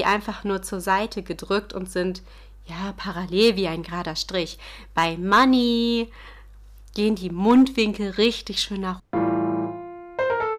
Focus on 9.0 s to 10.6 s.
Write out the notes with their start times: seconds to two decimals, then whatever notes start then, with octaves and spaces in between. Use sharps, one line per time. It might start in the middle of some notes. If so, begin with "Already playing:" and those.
9.13 A2 E3 G3 F4
10.19 C5
10.30 A#4
10.40 A4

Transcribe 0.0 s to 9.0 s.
einfach nur zur Seite gedrückt und sind ja parallel wie ein gerader Strich. Bei Money gehen die Mundwinkel richtig schön nach